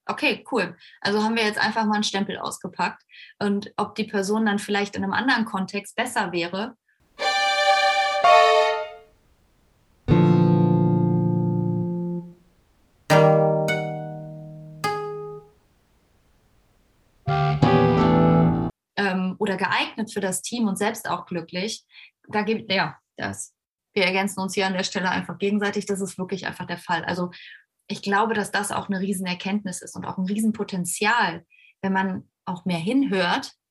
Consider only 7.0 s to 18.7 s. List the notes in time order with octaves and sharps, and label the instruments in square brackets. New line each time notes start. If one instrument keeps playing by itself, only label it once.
[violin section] D5 G5
[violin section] A4 D#5 [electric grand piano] F5 C#6
[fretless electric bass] A#2 D3 E3 [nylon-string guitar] F3 A3 B3
[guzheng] D#3 G3 A#3
F#5
G#4
[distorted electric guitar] D2 [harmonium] G4 F5
[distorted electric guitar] E2 [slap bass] A#2 D#3 [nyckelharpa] B3 G4 [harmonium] C#4 G#5
[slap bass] A1 B2 A3 [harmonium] E3 A4 [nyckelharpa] D4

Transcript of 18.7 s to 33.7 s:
ähm, oder geeignet für das Team und selbst auch glücklich, da gibt, ja, das. Wir ergänzen uns hier an der Stelle einfach gegenseitig. Das ist wirklich einfach der Fall. Also ich glaube, dass das auch eine Riesenerkenntnis ist und auch ein Riesenpotenzial, wenn man auch mehr hinhört